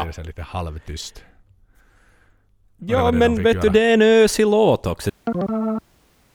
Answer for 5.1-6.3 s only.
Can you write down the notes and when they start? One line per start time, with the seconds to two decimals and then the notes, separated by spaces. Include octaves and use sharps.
5.27 A#3
5.34 F3
5.41 G3
5.48 A3